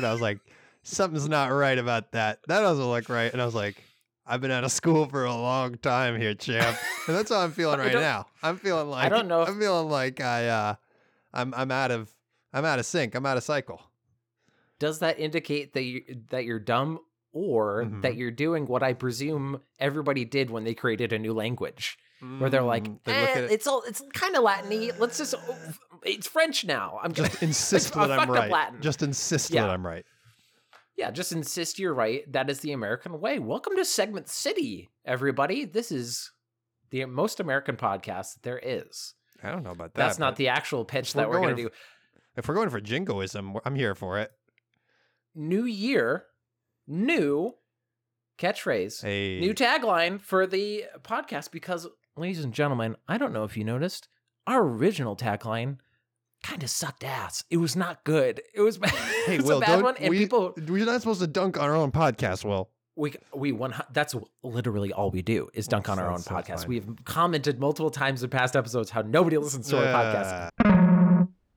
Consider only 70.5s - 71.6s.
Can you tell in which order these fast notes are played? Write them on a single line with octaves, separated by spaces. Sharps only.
A#3 G#3 F#3 F3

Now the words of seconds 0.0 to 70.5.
I was like, something's not right about that. That doesn't look right. And I was like, I've been out of school for a long time here, champ. And that's how I'm feeling right now. I'm feeling like I don't know if- I'm feeling like I uh I'm I'm out of I'm out of sync. I'm out of cycle. Does that indicate that you that you're dumb or Mhm. that you're doing what I presume everybody did when they created a new language? Where they're like, Mm, they eh, it, it's all it's kind of Latin-y. Let's just it's French now. I'm just just insist that I'm right. Latin. Just insist Yeah. that I'm right. Yeah, just insist you're right. That is the American way. Welcome to Segment City, everybody. This is the most American podcast that there is. I don't know about that. That's not the actual pitch we're that we're going to do. If we're going for jingoism, I'm here for it. New year, new catchphrase, Hey, new tagline for the podcast. Because, ladies and gentlemen, I don't know if you noticed, our original tagline kind of sucked ass. It was not good. It was, hey, it was Will, a bad one, and we, people we're not supposed to dunk on our own podcast, Will. we we one that's literally all we do is dunk on our own That's- podcast. fine. We've commented multiple times in past episodes how nobody listens to our podcast.